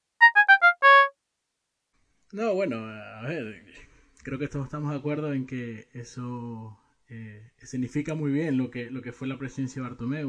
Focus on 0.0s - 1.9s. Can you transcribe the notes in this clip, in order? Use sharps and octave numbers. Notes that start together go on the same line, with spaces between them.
A#5
G#5
G5
F5
C#5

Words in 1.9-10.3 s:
No, bueno, a ver, creo que todos estamos de acuerdo en que eso eh, significa muy bien lo que, lo que fue la presidencia de Bartomeu.